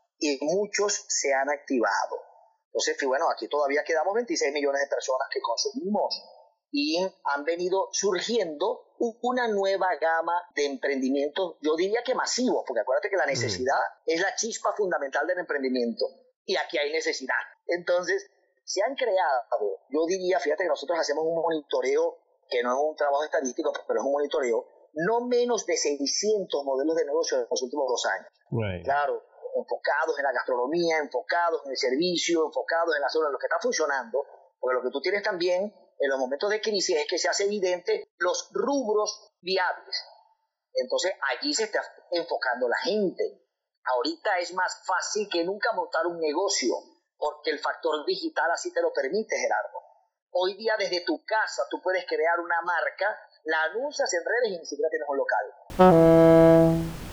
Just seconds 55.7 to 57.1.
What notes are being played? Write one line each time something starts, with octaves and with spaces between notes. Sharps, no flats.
F#3
E3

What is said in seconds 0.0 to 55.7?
Y muchos se han activado. Entonces, bueno, aquí todavía quedamos 26 millones de personas que consumimos y han venido surgiendo una nueva gama de emprendimientos, yo diría que masivos, porque acuérdate que la necesidad es la chispa fundamental del emprendimiento y aquí hay necesidad. Entonces, se han creado, yo diría, fíjate que nosotros hacemos un monitoreo, que no es un trabajo estadístico, pero es un monitoreo, no menos de 600 modelos de negocio en los últimos dos años. Claro, enfocados en la gastronomía, enfocados en el servicio, enfocados en la zona, en lo que está funcionando, porque lo que tú tienes también en los momentos de crisis es que se hace evidente los rubros viables. Entonces allí se está enfocando la gente. Ahorita es más fácil que nunca montar un negocio, porque el factor digital así te lo permite, Gerardo. Hoy día desde tu casa tú puedes crear una marca, la anuncias en redes y ni siquiera tienes un local.